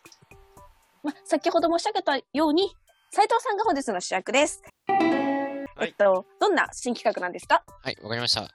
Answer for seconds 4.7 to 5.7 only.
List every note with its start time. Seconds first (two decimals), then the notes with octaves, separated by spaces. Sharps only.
4.89 G4
5.00 E4
5.12 C#4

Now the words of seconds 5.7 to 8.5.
はいえっと、どんな新企画なんですか？はい、わかりました。